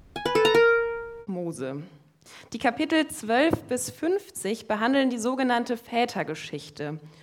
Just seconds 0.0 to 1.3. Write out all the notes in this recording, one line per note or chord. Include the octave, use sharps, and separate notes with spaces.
G#5
B4
A4
A#5
A#4